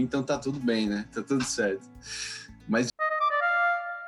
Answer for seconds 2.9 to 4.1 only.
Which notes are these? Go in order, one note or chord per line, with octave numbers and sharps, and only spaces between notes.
D#5
D#5
D6
D5
F5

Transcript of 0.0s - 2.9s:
então tá tudo bem, né? Tá tudo certo. Mas